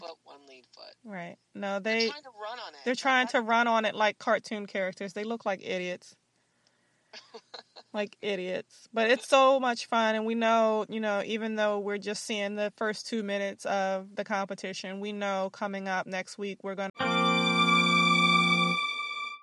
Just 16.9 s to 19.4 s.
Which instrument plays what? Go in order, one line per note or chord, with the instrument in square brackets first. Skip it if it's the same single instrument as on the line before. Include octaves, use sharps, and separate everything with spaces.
[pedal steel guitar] F3 A#3 C4 [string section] D6